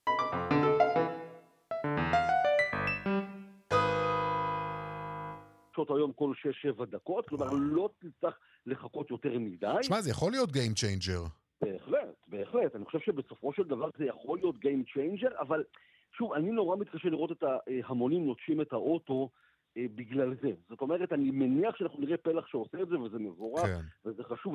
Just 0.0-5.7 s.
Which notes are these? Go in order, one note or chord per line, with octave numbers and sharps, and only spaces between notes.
B5
D6
F2
D3
A4
F5
E3
E5
D3
E2
F5
F#5
D5
B6
G1
E7
G3
G#1 B4 D#6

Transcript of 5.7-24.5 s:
שעות היום כל שש-שבע דקות, כלומר לא תצטרך לחכות יותר מדי. שמע, זה יכול להיות Game Changer. בהחלט, בהחלט. אני חושב שבסופו של דבר זה יכול להיות Game Changer, אבל שוב, אני נורא מתקשה לראות את ההמונים נוטשים את האוטו. אה, בגלל זה. זאת אומרת, אני מניח שאנחנו נראה פלח שעושה את זה, וזה מבורך, כן. וזה חשוב